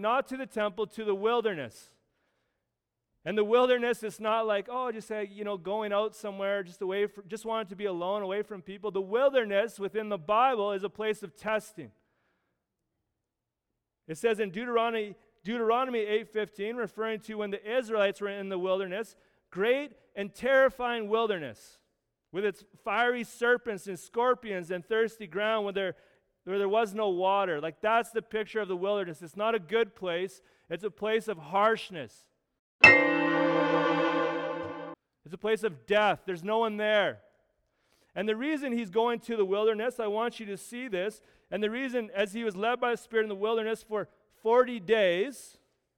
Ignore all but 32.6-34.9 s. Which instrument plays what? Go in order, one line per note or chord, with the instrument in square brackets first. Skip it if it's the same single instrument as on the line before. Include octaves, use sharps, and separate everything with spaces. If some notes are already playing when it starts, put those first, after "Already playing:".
[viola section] E3 D4 C5 [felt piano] A#6 C7 E7